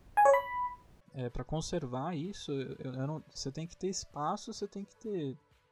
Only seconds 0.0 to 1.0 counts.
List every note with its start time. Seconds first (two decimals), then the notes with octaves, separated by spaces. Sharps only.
0.17 G#5
0.25 C#5
0.34 B5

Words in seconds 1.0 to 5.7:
É, para conservar isso, eu, eu não, você tem que ter espaço, você tem que ter